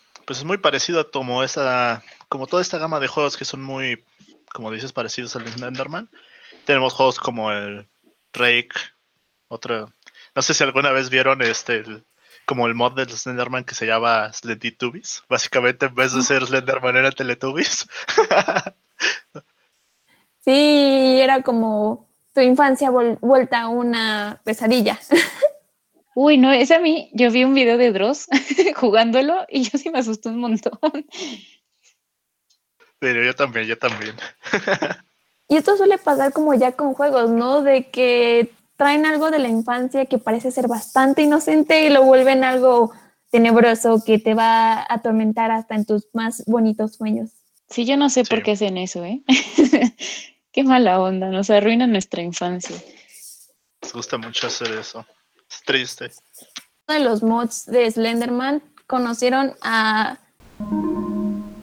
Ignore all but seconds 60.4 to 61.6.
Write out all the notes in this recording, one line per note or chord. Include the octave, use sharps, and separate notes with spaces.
G#3
D#4
F4
G#3